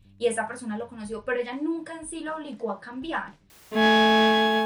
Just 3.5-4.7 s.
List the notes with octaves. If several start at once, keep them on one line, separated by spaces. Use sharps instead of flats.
A3 G#5